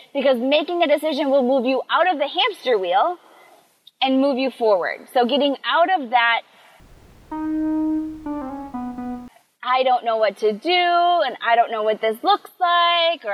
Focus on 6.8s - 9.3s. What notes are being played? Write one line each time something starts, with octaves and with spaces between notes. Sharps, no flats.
D#4
D4
C4
C#4
B3
B3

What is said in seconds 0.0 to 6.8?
because making a decision will move you out of the hamster wheel and move you forward. So getting out of that